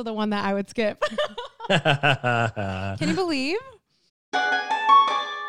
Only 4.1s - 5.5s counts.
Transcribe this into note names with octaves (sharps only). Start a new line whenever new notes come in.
G#4 D5 F#5
G#5
A5
C#6
G#4 D5 D6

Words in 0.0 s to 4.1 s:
the one that I would skip. Can you believe?